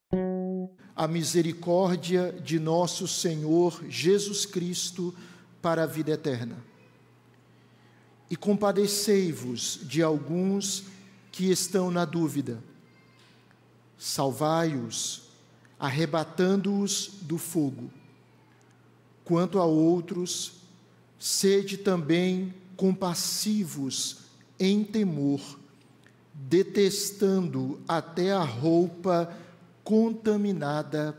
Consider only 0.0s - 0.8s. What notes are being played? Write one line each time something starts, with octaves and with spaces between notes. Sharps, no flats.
F#3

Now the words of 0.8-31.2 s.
a misericórdia de nosso Senhor Jesus Cristo para a vida eterna. E compadecei-vos de alguns que estão na dúvida. Salvai-os, arrebatando-os do fogo. Quanto a outros, sede também compassivos em temor, detestando até a roupa contaminada